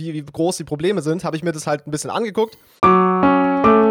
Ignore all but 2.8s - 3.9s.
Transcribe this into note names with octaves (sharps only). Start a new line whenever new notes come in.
F#3 D6
C#4
A3 D6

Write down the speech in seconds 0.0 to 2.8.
wie, wie groß die Probleme sind, habe ich mir das halt ein bisschen angeguckt,